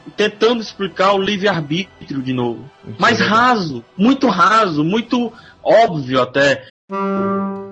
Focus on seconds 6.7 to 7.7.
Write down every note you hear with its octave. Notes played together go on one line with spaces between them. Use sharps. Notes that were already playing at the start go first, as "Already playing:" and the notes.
G3
G4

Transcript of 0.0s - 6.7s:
tentando explicar o livre-arbítrio de novo. Mas raso, muito raso, muito óbvio até.